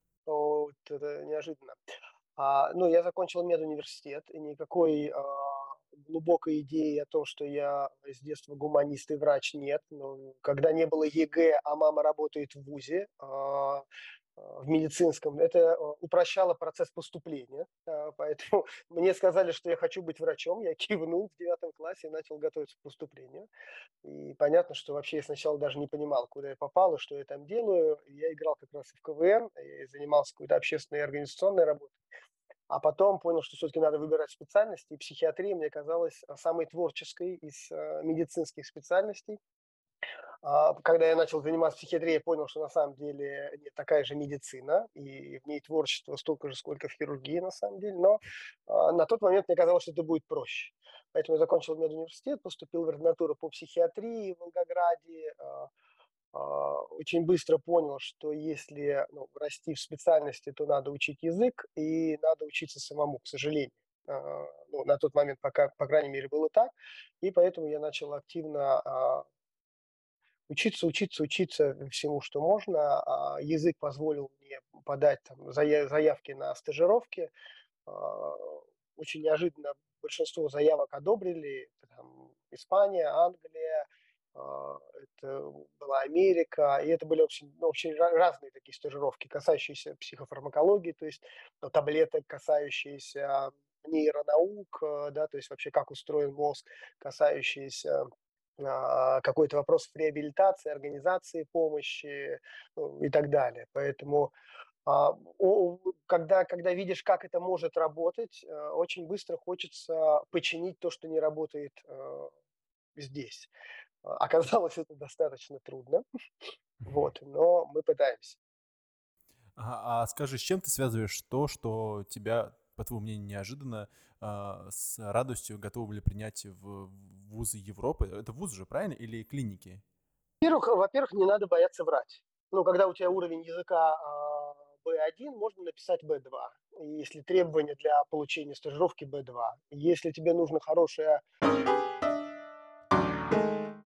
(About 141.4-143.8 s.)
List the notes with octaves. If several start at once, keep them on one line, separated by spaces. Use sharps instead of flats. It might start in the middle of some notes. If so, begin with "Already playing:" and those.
G#1 C4 C#4 A#4 D#6
G4 G#4 B4
D4 D#5 E5
A1 D2 F#3 C6 D6
D#3 G#3 A3